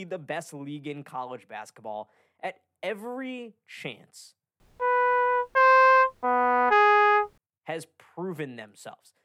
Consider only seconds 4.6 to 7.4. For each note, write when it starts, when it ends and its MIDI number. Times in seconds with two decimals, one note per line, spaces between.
4.81 5.41 71
5.56 6.03 72
6.23 6.68 59
6.71 7.21 68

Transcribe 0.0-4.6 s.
the best league in college basketball at every chance